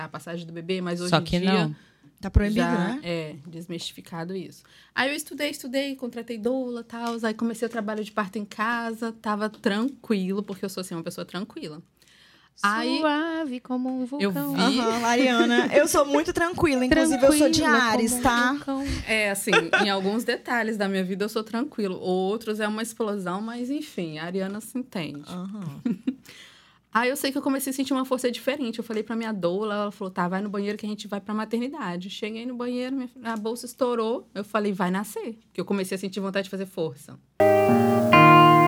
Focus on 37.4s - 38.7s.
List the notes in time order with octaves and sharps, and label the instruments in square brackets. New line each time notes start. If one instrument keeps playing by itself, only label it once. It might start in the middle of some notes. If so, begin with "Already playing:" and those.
Already playing: [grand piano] G#2 D#4 [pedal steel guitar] G4
[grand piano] A#2
[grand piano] D#3 [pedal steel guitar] F4